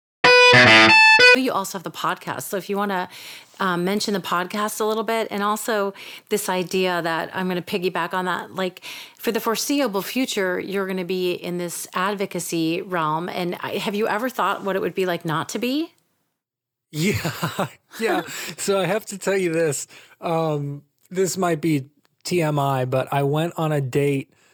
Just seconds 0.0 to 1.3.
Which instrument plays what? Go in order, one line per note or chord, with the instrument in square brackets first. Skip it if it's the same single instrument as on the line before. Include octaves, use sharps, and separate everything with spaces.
[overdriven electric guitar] B4
B2
A2
A5
B4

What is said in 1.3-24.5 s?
you also have the podcast. So if you want to um, mention the podcast a little bit and also this idea that i'm going to piggyback on that like for the foreseeable future you're going to be in this advocacy realm and have you ever thought what it would be like not to be? Yeah yeah. So i have to tell you this um, this might be TMI, but I went on a date.